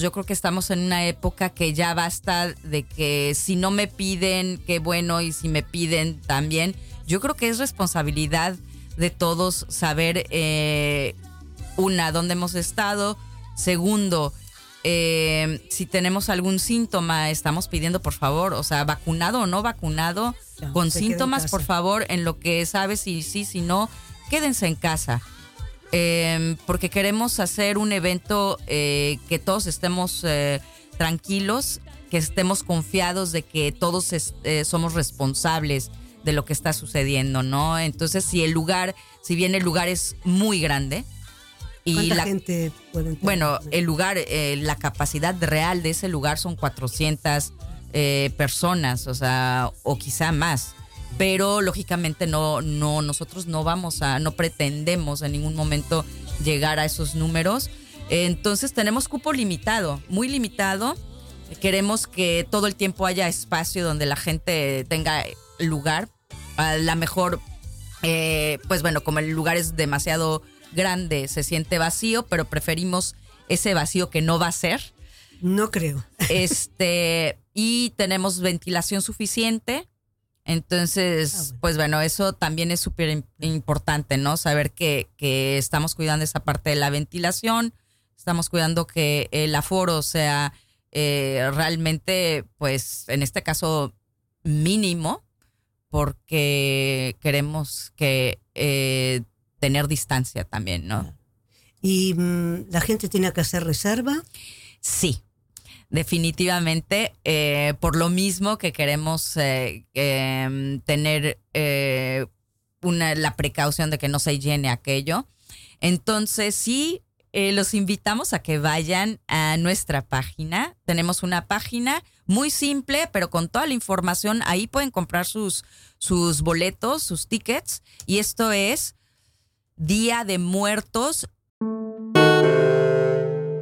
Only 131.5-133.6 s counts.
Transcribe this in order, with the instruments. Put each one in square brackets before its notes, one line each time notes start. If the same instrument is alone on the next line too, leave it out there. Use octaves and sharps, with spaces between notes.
[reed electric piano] A3
[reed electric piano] D#3 A4 [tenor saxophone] F#4
[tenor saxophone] C3